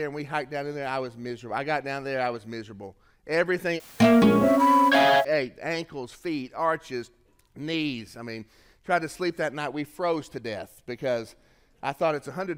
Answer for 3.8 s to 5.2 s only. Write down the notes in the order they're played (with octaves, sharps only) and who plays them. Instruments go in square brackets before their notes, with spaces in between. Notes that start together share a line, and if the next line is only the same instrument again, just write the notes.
[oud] A#3 D#5 E5 [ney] A#4
[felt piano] A#1 G#3 [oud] C#4
[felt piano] C4 C5 C#5 [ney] E5
[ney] B5
[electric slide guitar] C#5 F5 G#5 [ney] E5